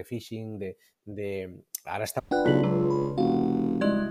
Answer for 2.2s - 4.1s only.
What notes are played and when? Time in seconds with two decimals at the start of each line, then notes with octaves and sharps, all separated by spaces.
2.31 D4 F4 B4 F#5 G5 F#6
2.45 B1 C#3 F4 A4 F#6 B6 F#7
2.63 C#2 F#3 F4
2.90 B5
3.18 F1 F#4 F5
3.81 G3 G#3 E4 D5 D#5 G#6